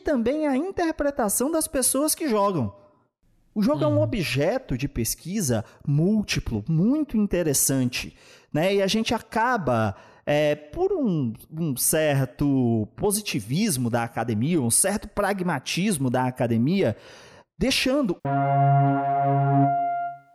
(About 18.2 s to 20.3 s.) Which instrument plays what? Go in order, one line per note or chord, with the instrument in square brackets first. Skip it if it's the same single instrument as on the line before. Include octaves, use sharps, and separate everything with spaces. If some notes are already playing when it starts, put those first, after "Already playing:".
[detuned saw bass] C#3 [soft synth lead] F5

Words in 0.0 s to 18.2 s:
também a interpretação das pessoas que jogam. O jogo é um uhum. objeto de pesquisa múltiplo, muito interessante, né? E a gente acaba é, por um, um, certo positivismo da academia, um certo pragmatismo da academia, deixando